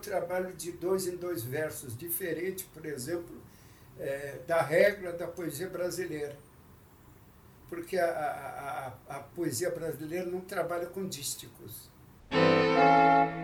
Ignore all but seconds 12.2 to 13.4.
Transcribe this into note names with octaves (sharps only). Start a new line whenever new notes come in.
G2 E3 B3 C4 A4
E3 C#4 F5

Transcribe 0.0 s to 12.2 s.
trabalho de dois em dois versos, diferente, por exemplo, é, da regra da poesia brasileira. Porque a, a, a poesia brasileira não trabalha com dísticos.